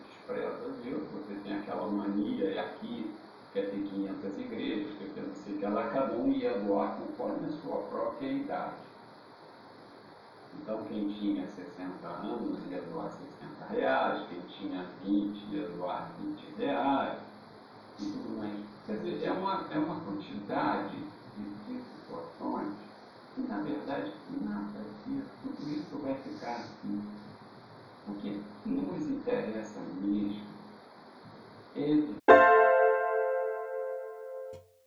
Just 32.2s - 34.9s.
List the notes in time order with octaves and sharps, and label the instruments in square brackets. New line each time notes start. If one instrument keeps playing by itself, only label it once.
[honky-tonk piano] A4 C5 E5 F5 C6 A6